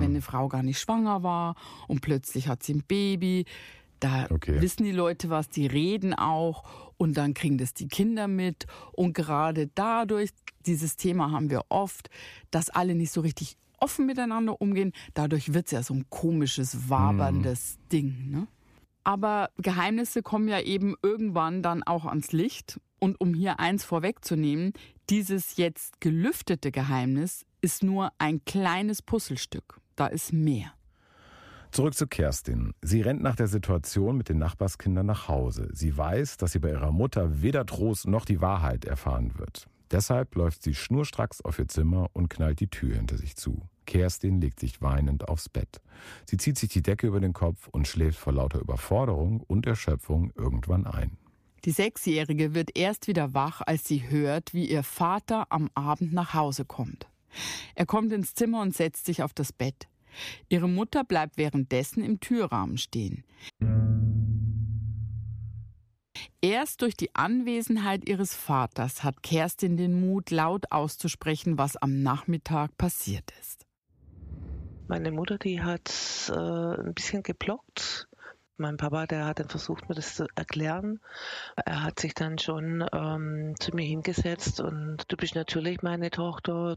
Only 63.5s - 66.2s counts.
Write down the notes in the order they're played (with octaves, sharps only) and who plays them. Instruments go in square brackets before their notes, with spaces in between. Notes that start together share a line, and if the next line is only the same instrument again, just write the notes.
[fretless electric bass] D#1 A2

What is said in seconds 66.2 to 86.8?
Erst durch die Anwesenheit ihres Vaters hat Kerstin den Mut, laut auszusprechen, was am Nachmittag passiert ist. Meine Mutter, die hat äh, ein bisschen geblockt. Mein Papa, der hat dann versucht, mir das zu erklären. Er hat sich dann schon ähm, zu mir hingesetzt und du bist natürlich meine Tochter,